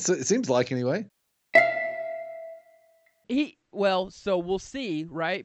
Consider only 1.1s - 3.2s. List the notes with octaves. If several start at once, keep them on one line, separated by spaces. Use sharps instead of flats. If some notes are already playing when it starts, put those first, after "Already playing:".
E5 F5